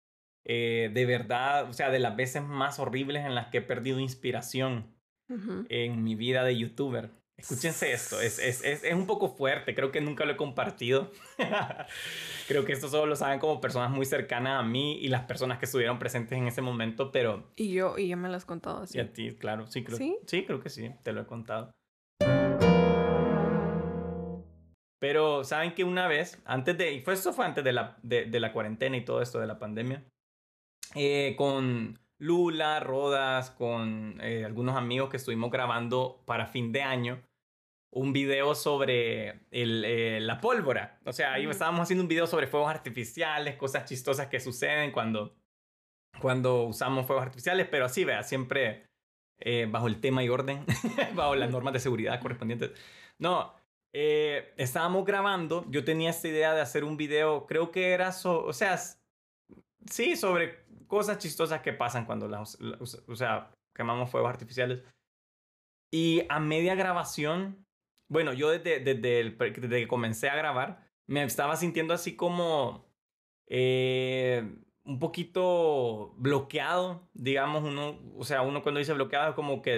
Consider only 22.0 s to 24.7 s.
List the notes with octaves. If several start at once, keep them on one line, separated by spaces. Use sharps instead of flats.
F#1 C3 C#4 D5
E2 E3 F3 G#3 A#4 B4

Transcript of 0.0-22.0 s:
eh, de verdad, o sea, de las veces más horribles en las que he perdido inspiración en mi vida de youtuber. Escúchense esto, es, es, es, es, un poco fuerte, creo que nunca lo he compartido. creo que esto solo lo saben como personas muy cercanas a mí y las personas que estuvieron presentes en ese momento, pero... Y yo, y yo me lo has contado así. Y a ti, claro, sí creo, ¿Sí? sí, creo que sí, te lo he contado.